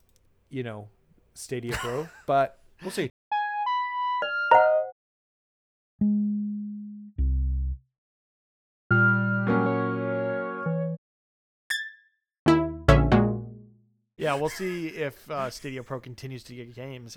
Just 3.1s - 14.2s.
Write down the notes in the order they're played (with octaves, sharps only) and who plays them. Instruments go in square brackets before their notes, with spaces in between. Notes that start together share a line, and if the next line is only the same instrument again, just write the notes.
[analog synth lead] G#5
B5
[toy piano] D5 [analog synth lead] F6
[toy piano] C5 F#5 [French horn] D#5 [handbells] A#5
[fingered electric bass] G#3
C2
[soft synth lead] A#2 [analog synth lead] G3 [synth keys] F6
[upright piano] F#3 A#3 C#4
[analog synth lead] C#5
[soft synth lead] E3
[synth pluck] G#6 A6
D#2 E4
A#1 D3 C#4 E5
A#2 G#3 F#4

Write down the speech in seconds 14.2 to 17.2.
Yeah, we'll see if uh, Stadia Pro continues to get games.